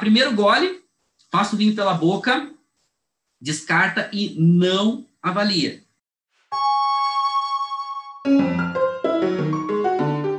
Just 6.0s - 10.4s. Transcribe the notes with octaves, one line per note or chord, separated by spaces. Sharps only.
G#5 C#6
C#4
F2
F6
C5
E4
F#3
D#3
C#6
G#3
F#4
D3
G4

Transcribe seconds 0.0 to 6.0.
Primeiro gole, passa o vinho pela boca, descarta e não avalia,